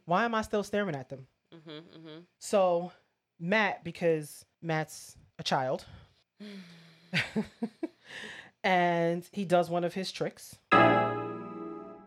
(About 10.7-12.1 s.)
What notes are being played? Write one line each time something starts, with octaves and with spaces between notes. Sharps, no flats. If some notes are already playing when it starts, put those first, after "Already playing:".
A#1 G3 E4 G#4 D#6 E6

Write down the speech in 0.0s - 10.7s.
Why am I still staring at them? Mm-hmm, mm-hmm. So Mat, because Mat's a child, and he does one of his tricks.